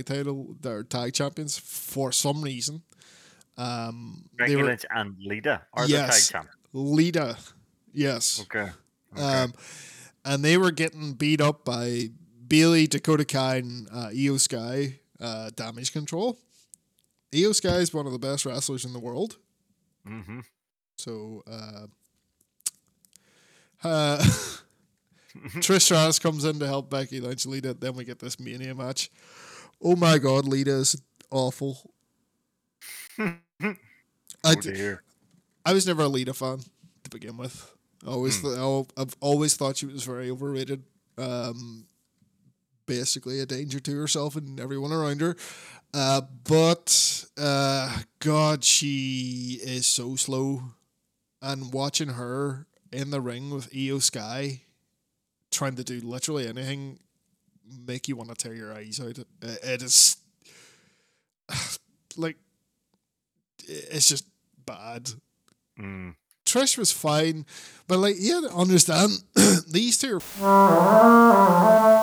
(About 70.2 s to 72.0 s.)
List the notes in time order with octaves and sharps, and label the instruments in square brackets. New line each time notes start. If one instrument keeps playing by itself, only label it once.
[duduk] G3
E3
F3
G3
A3
A#3
G3
F3
A3
A3